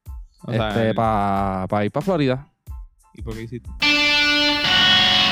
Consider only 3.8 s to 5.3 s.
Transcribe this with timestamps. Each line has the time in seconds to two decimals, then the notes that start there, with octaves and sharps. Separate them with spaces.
3.83 D4
4.65 C#2 F#4